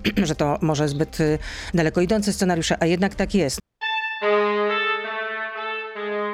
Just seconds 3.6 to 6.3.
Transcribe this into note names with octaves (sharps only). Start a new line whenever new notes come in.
A5
G#3
A4
A3
A4
G#3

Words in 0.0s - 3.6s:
że to może zbyt e, daleko idące scenariusze, a jednak tak jest.